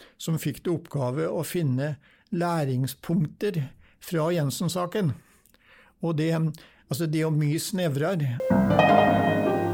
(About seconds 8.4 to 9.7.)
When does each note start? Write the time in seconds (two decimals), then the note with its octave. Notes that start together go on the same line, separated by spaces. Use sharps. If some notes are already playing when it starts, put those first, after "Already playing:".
Already playing: C5
8.50 C2
8.70 D#3 D5
8.79 D#5
8.89 G#2 F5
8.98 D#5
9.07 G#1
9.26 G#1
9.46 F3 G4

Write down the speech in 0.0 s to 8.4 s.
som fikk til oppgave å finne læringspunkter fra Jensen-saken. Og det, altså det er mye snevrere.